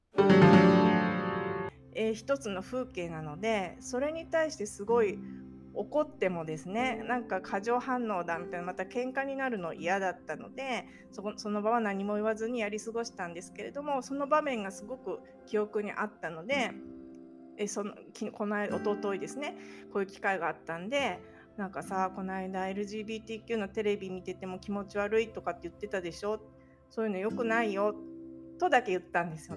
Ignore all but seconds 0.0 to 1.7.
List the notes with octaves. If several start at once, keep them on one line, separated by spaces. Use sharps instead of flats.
G3 A3 D4 G4
F#3
F3
F#3